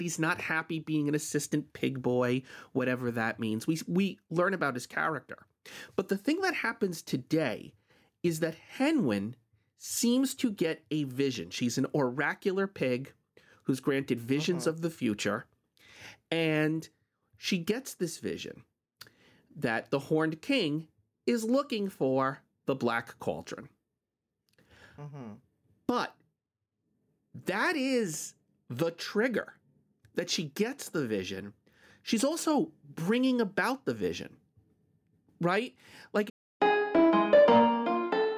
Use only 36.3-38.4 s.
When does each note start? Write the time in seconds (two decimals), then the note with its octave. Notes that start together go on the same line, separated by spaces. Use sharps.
36.62 G#4
36.95 E4
37.13 G#3
37.33 D5
37.48 A#3
37.86 F4
38.12 A4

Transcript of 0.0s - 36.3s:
he's not happy being an assistant pig boy, whatever that means. We we learn about his character. But the thing that happens today is that Hen Wen seems to get a vision. She's an oracular pig who's granted visions uh-huh. of the future. And she gets this vision that the Horned King is looking for the Black Cauldron. Mm-hmm. But that is the trigger that she gets the vision. She's also bringing about the vision, right? Like